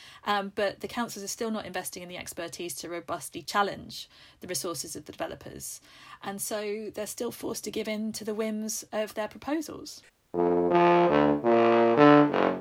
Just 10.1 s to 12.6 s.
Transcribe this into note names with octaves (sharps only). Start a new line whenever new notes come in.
F2
F3
D2
A#2
D3
F#1